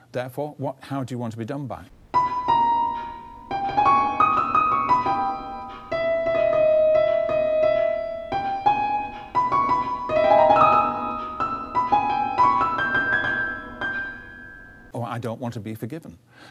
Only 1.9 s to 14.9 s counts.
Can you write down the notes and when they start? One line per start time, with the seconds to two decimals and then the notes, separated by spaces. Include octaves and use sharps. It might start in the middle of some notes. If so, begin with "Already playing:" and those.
2.14 B5
2.48 A#5
3.51 G5
3.69 G5
3.77 G#5
3.85 C#6
4.20 D#6
4.37 E6
4.55 D#6
4.72 C#6
4.89 B5
5.06 G5
5.92 E5
6.26 E5
6.35 D#5
6.53 D#5
6.95 E5
7.29 D#5
7.63 E5
8.32 G5
8.66 G#5
9.35 B5
9.52 C#6
9.69 B5
10.09 D#5
10.16 E5
10.24 G5
10.30 G#5
10.38 A#5
10.50 G#5
10.56 E6
10.61 D#6
10.72 E6
11.40 E6
11.75 B5
11.92 G#5
12.10 G5
12.38 B5
12.43 C#6
12.61 E6
12.78 G6
12.95 G6
13.13 G#6
13.24 G6
13.81 G6